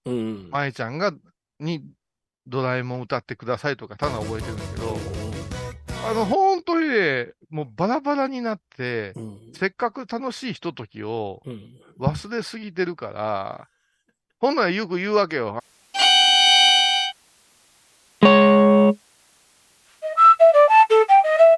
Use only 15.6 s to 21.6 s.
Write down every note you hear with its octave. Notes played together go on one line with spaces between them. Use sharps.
F#5 G5
G#3 C#5
D#5
E6
E5
D5
A5
A4
G5
D#5
E5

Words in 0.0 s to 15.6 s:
うん。舞ちゃんが、に、ドラえもん歌ってくださいとか、ただ覚えてるんだけど、あの、本当にね、もうバラバラになって、うん。せっかく楽しいひとときをうん。忘れすぎてるから、ほんならよく言うわけよ。